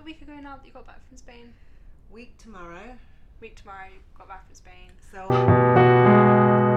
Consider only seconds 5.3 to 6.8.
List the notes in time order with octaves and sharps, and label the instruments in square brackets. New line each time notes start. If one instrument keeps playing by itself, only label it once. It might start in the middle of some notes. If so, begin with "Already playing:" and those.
Already playing: [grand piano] B2 G4
B2
B2 F#4
G#3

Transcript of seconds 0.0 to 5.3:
a week ago now that you got back from Spain? Week tomorrow, Week tomorrow, you got back from Spain. so